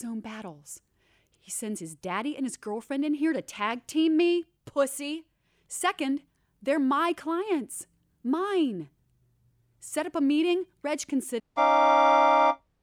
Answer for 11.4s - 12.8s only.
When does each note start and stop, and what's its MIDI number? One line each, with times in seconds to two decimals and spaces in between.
11.57 12.50 61
11.57 12.50 63
11.57 12.50 77
11.57 12.50 86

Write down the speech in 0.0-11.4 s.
own battles. He sends his daddy and his girlfriend in here to tag team me, pussy. Second, they're my clients. Mine. Set up a meeting, Reg can sit